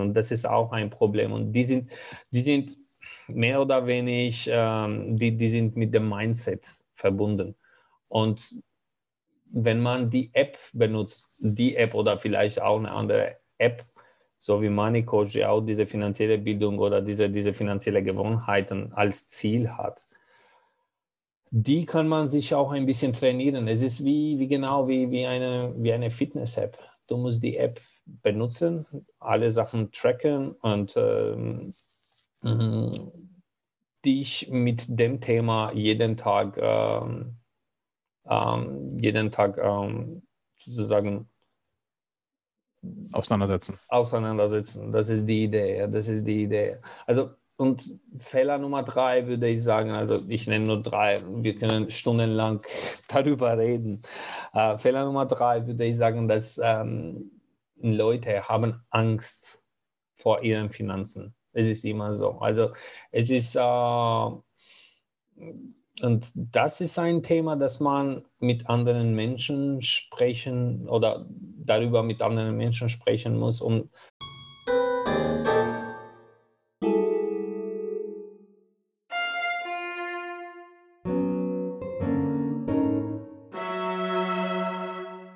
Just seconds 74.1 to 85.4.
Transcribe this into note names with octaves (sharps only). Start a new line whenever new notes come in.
C#6
C4 B4
D#2 G#3 C4 G#4 D5
A#2 D#4 G4 A4 C5 C#5
G3 G#3 E4 F#4 G#4 A4
F5
F4
F#3 B3 C#4
C5
D3 A#3 C#4 D4
A2 C#4 D#4 A#4
F#3 E5